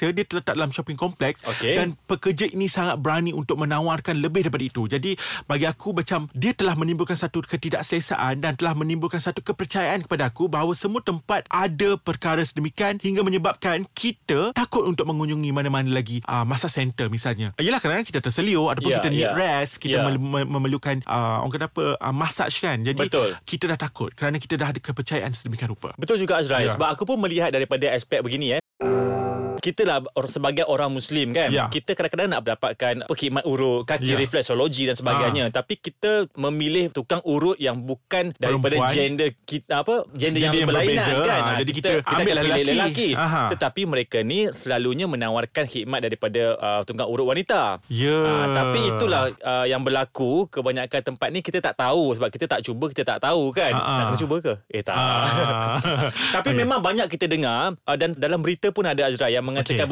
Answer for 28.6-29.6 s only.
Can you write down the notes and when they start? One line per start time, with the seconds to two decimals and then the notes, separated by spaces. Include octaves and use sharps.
28.81 B1 G2 G4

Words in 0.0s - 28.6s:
ya Dia terletak dalam shopping kompleks Okey. Dan pekerja ini sangat berani Untuk menawarkan lebih daripada itu Jadi bagi aku macam Dia telah menimbulkan satu ketidakselesaan Dan telah menimbulkan satu kepercayaan kepada aku Bahawa semua tempat Ada perkara sedemikian Hingga menyebabkan Kita takut untuk mengunjungi Mana-mana lagi uh, Masa center misalnya Yelah kadang-kadang kita terseliur Ataupun Ya, kita need ya. rest Kita Ya. mel- mem- memerlukan uh, orang kata apa uh, massage kan jadi Betul. kita dah takut kerana kita dah ada kepercayaan sedemikian rupa Betul juga Azrai Ya. Sebab aku pun melihat daripada aspek begini eh.